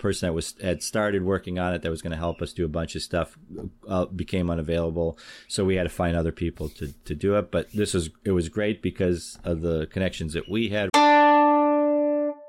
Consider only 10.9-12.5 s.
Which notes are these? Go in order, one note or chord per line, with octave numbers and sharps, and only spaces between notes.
D4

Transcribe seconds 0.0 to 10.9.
person that was had started working on it that was going to help us do a bunch of stuff uh, became unavailable. So we had to find other people to to do it. But this was it was great because of the connections that we had.